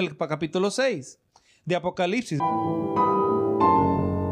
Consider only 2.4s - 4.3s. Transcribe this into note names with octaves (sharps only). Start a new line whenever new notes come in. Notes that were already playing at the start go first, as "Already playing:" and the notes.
Already playing: E3 G5 B5
A2
E3
G3
G3 B5 D#6
G3
A2
A2
F#2 A5 C6
F#1
F#1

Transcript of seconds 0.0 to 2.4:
en el capítulo 6 de Apocalipsis,